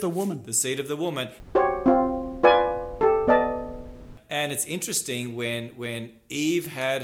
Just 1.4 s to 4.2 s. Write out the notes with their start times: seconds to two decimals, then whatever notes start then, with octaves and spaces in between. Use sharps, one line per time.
1.55 F#4 G4 C5 C#5
1.86 C4 F4
2.43 F4 B4 D5 G#5
3.01 G4 A4
3.28 B3 D5 D#5 A5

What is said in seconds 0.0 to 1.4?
the woman. The seed of the woman,